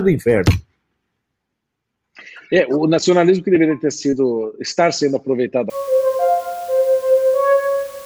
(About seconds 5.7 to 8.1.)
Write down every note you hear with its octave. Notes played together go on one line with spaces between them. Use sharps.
C#5
C5
C5
F5
C5
C5
C#5